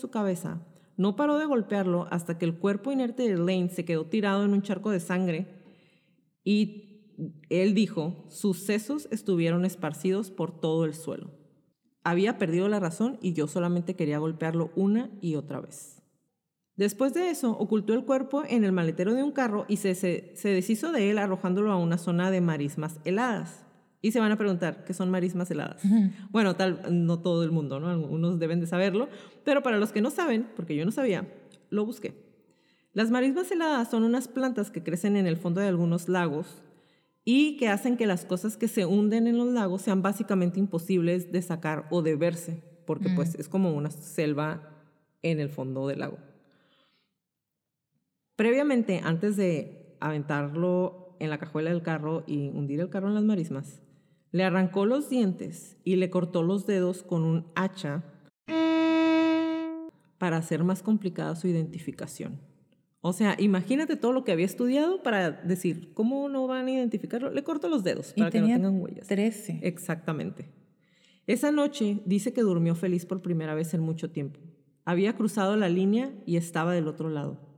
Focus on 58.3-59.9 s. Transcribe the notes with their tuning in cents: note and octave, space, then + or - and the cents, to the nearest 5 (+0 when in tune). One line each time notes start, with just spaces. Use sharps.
E4 -35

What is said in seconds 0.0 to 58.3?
su cabeza, no paró de golpearlo hasta que el cuerpo inerte de Lane se quedó tirado en un charco de sangre y él dijo, sus sesos estuvieron esparcidos por todo el suelo. Había perdido la razón y yo solamente quería golpearlo una y otra vez. Después de eso, ocultó el cuerpo en el maletero de un carro y se, se, deshizo de él arrojándolo a una zona de marismas heladas. Y se van a preguntar, ¿qué son marismas heladas? Bueno, tal, no todo el mundo, ¿no? Algunos deben de saberlo, pero para los que no saben, porque yo no sabía, lo busqué. Las marismas heladas son unas plantas que crecen en el fondo de algunos lagos y que hacen que las cosas que se hunden en los lagos sean básicamente imposibles de sacar o de verse, porque pues es como una selva en el fondo del lago. Previamente, antes de aventarlo en la cajuela del carro y hundir el carro en las marismas, le arrancó los dientes y le cortó los dedos con un hacha